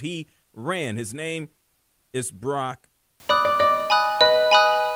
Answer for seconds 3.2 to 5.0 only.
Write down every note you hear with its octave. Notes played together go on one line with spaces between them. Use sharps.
D5 B5 D#6 F#6
D5
D5 D#5
G#5 B5 D#6 F#6
B4 D#5
G#5 B5 D#6 F#6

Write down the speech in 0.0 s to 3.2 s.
He ran. His name is Brock